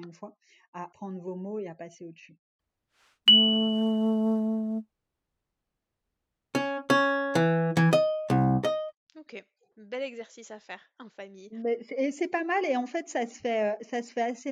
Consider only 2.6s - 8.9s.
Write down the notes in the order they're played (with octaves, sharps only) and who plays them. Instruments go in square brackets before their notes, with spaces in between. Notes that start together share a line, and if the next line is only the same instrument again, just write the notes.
[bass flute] A3 [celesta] F#7
[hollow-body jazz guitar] C#4
C#4
E3
E3
D#5
C2
D#5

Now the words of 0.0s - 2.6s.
une fois à prendre vos mots et à passer au-dessus.